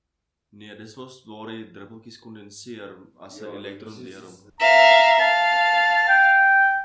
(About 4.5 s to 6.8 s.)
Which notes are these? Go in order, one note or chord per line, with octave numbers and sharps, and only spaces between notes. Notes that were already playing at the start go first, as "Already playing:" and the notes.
E5 F5 A#5
F5 A5
G5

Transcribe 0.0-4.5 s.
Nee, dis was waar die druppeltjies kondenseer as 'n ja, elektron deur Dis hom.